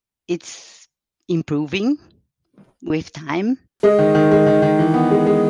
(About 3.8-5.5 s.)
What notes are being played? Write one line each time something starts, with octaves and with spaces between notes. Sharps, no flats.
G#3 D#5
D#3
D#3
G#3
D#3
D#3
E3
B3
G#3
G#3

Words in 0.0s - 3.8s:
It's improving with time.